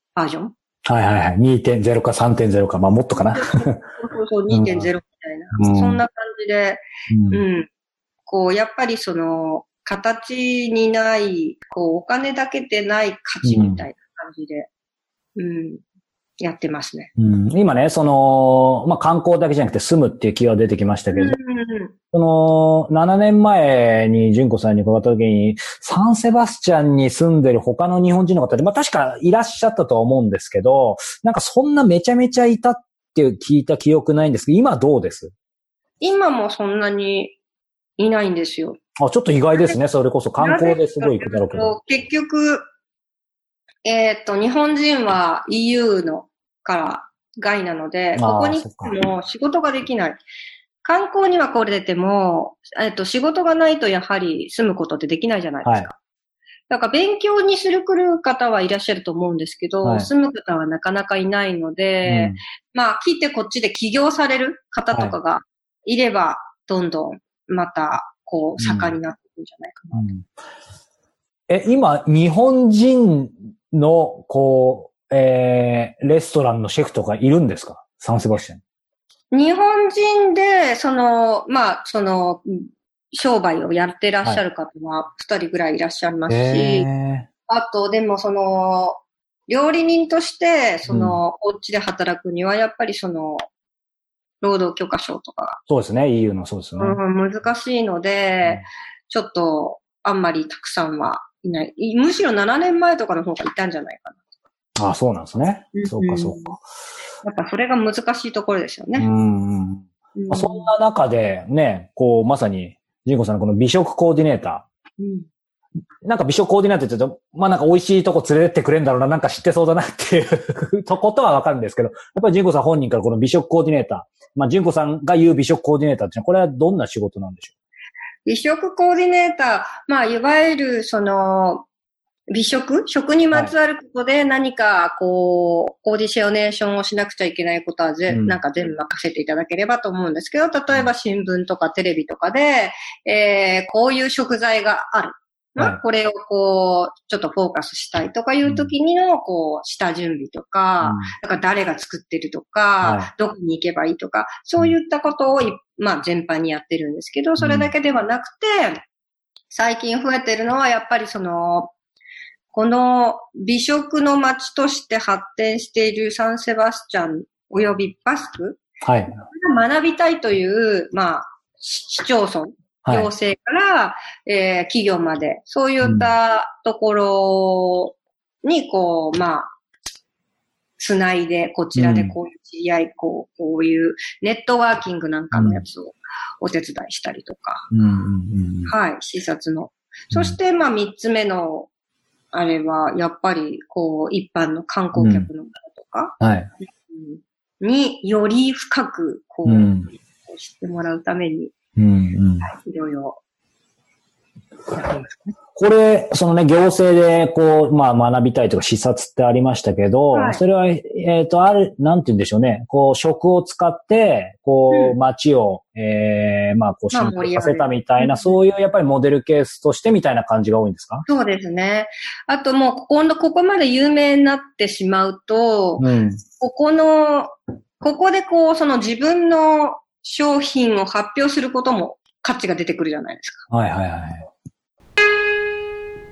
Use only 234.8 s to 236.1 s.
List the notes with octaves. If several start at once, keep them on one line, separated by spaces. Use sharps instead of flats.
G#4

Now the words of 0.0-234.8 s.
バージョン、はいはいはい。2.0か3.0か、まあもっとかな。そうそうそう、2.0みたいな、うんそんな感じで、うんうん。こう、やっぱりその、形にない、こう、お金だけでない価値みたいな感じで、うん、やってますね。うん、今ね、その、まあ、観光だけじゃなくて住むっていうキーワード出てきましたけど、うんその、7年前に純子さんに伺った時に、サンセバスチャンに住んでる他の日本人の方で、まあ、確かいらっしゃったとは思うんですけど、なんかそんなめちゃめちゃいたっ て聞いた記憶ないんですけど、今どうです？今もそんなにいないんですよ。あ、ちょっと意外ですね。それこそ観光ですごい行くだろうけど。結局、えっ、と、日本人は EU の から外なので、ここに来ても仕事ができない。観光には来れても、えっ、と、仕事がないとやはり住むことってできないじゃないですか。だから勉強にする来る方はいらっしゃると思うんですけど、はい住む方はなかなかいないので、まあ、来てこっちで起業される方とかがいれば、どんどんまた、こう、盛んになっていくんじゃないかな。うんうんえ、今、日本人の、こう、えー、レストランのシェフとかいるんですか？サンセバスチャン。日本人で、その、まあ、その、商売をやってらっしゃる方は二人ぐらいいらっしゃいますし、えあと、でもその、料理人として、その、お家で働くには、やっぱりその、労働許可証とかそうですね。EU のそうですね。が、うん、難しいので、ちょっと、あんまりたくさんはいない。むしろ7年前とかの方がいたんじゃないか な。ああ、そうなんですね。うんそうか、そうか。やっぱそれが難しいところですよね。うんうん。そんな中で、ね、こう、まさに、ジンコさんのこの美食コーディネータうんー。なんか美食コーディネーターって言うと、まあなんか美味しいとこ連れてってくれんだろうな、なんか知ってそうだなっていうとことはわかるんですけど、やっぱりジンコさん本人からこの美食コーディネーター、まあジンコさんが言う美食コーディネーターってこれはどんな仕事なんでしょ美食コーディネーター、まあ、いわゆる、その、美食？食にまつわることで何か、こう、コーディショネーションをしなくちゃいけないことはぜ、うん。なんか全部任せていただければと思うんですけど、例えば新聞とかテレビとかで、えー、こういう食材がある。まあはい。これをこう、ちょっとフォーカスしたいとかいう時にの、こう、下準備とか、だから誰が作ってるとか、はい。どこに行けばいいとか、そういったことをい、まあ全般にやってるんですけど、それだけではなくて、最近増えてるのはやっぱりその、この美食の街として発展しているサンセバスチャン及びバスクはい。学びたいという、まあ、市市町村、はい。行政から、えー企業まで、そういったところに、こう、まあ、つないで、こちらでこういう知り合い、こう、こういうネットワーキングなんかのやつをお手伝いしたりとか、うんうんうん。はい、視察の。そして、まあ、三つ目の、あれは、やっぱり、こう、一般の観光客の方とか、はい。うんにより深く、こう、うん知ってもらうために、うんうん。いろいろ。これ、そのね、行政で、こう、まあ、学びたいとか視察ってありましたけど、はいそれは、えっ、と、ある、なんて言うんでしょうね、こう、食を使って、こう、うん街を、ええまあ、こう、まあ進化させたみたいな、盛り上げるそういう、やっぱりモデルケースとしてみたいな感じが多いんですか？そうですね。あともう、ここの、ここまで有名になってしまうと、うん。ここの、ここでこう、その自分の商品を発表することも価値が出てくるじゃないですか。はいはいはい。